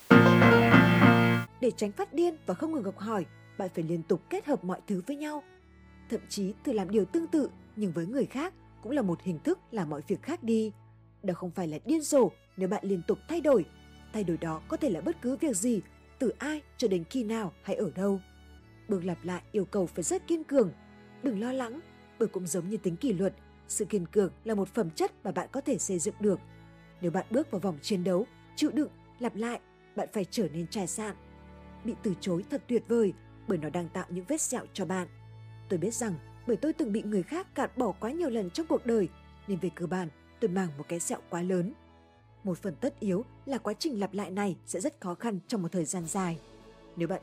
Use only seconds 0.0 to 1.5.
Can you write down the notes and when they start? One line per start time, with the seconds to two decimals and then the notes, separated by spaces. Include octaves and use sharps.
0.10 A#2 F3 A#3 A#4
0.26 C5
0.41 C2 A#2 A#3 C5
0.51 A#4
0.61 F4
0.71 C2 A#2 F3
1.02 A#2 F3 A#3